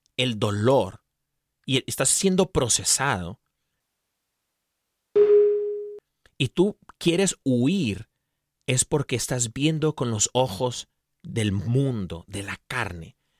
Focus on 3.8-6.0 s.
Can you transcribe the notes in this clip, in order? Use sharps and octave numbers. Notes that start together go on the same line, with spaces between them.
G#4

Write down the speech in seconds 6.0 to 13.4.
y tú quieres huir, es porque estás viendo con los ojos del mundo, de la carne.